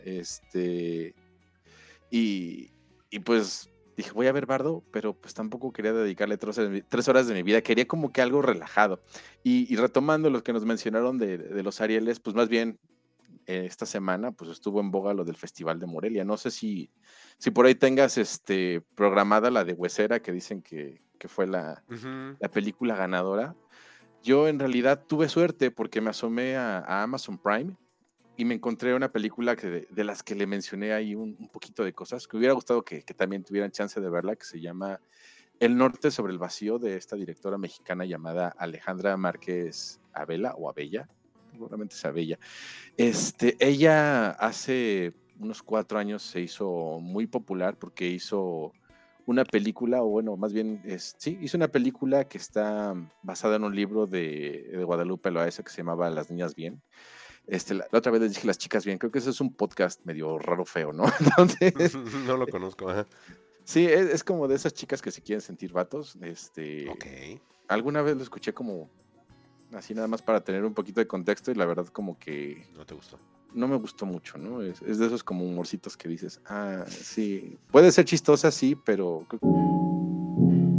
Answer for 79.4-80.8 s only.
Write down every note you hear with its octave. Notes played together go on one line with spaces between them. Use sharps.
F2 D#3 F#3 C#4 G#4
F2 C#3 F3 C4 F4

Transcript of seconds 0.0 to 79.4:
Este, y, y pues dije, voy a ver Bardo, pero pues tampoco quería dedicarle tres, horas de mi vida, quería como que algo relajado. Y, retomando lo que nos mencionaron de, los Arieles, pues más bien eh, esta semana pues estuvo en boga lo del Festival de Morelia. No sé si, si por ahí tengas este, programada la de Huesera, que dicen que, fue la, la, película ganadora. Yo en realidad tuve suerte porque me asomé a Amazon Prime y me encontré una película que de, las que le mencioné ahí un, poquito de cosas, que hubiera gustado que, también tuvieran chance de verla, que se llama El Norte sobre el Vacío, de esta directora mexicana llamada Alejandra Márquez Abela o Abella, seguramente es Abella. Este, ella hace unos cuatro años se hizo muy popular porque hizo una película, o bueno, más bien, es, sí, hizo una película que está basada en un libro de, de Guadalupe Loaesa que se llamaba Las Niñas Bien. Este, la, otra vez les dije las chicas bien, creo que ese es un podcast medio raro, feo, ¿no? no lo conozco, ajá. Sí, es, como de esas chicas que se quieren sentir vatos. Este. Alguna vez lo escuché como así nada más para tener un poquito de contexto y la verdad como que... No te gustó no me gustó mucho, ¿no? Es, de esos como humorcitos que dices, ah, sí, puede ser chistosa, sí, pero creo